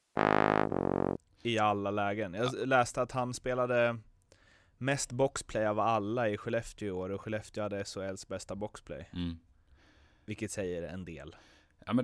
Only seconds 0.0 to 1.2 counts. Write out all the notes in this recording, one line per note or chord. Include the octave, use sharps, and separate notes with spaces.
G#1
F#1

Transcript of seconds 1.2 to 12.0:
i alla lägen. Jag läste att han spelade mest boxplay av alla i Skellefteå i år och Skellefteå hade SHLs bästa boxplay, mm. vilket säger en del. Ja men